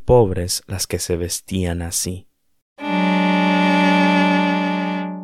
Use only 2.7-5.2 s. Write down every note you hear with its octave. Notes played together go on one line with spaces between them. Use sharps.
F#3 G#3 D4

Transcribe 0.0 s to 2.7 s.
pobres las que se vestían así.